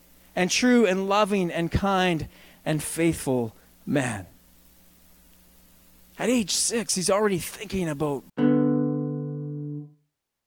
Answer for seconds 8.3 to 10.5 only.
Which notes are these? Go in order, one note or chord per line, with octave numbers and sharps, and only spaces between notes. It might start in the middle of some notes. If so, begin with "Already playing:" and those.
D3 B3